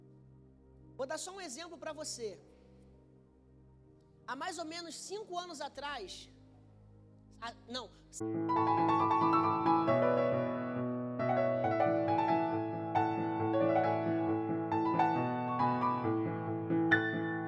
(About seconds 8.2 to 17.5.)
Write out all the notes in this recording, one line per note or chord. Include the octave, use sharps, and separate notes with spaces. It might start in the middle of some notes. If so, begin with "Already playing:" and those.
Already playing: A2
E3
B5
A2 A5 C#6
G#5 B5
E3 G#5 B5
A5 C#6
A2 B5 D6
A5 C#6
E3 B5 D6
C#6 E6
A2 B5 D6
E3 G#5 B5
B2 C#5 E5
B4 D5
C#5 E5
B2
B2
B2 E5
F#5
C#5 E5
A2 F#5
E5
D5 F#5
E3
A2 G#5
A5
E3 E5 G#5
A2
E3
A2 F#5 A5
E3
A2
C#5
E3 D5
E5
F#5
A2 E5 G#5
E3
A2
E3
A2 A5
B5
E3
F#5 A5
B2
C#6
B2 G#5 B5
B5 D6
A2
E3
A2
E3
A2 F#6 A6
E3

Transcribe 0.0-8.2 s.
Vou dar só um exemplo para você. Há mais ou menos cinco anos atrás, não,